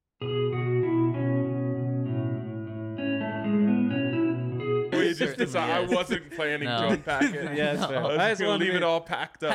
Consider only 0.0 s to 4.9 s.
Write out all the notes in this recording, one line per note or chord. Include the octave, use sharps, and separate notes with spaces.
B2 G#4
B2 F#4
B2 E4
B2 C#4
B2
B2
A2
A2
A2
A2 C#4
A3
A2
G#3
A2
B3
B2 C#4
E4
B2
B2
G#4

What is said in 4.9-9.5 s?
Yeah, we just certainly decided, I wasn't planning No. to unpack it. Yeah, that's fair. I was just just gonna leave to- it all packed up.